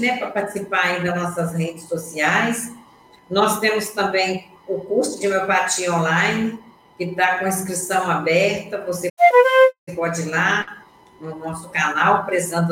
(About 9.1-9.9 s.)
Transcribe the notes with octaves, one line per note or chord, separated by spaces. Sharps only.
F5
B4
C5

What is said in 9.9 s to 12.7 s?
pode ir lá no nosso canal, prezando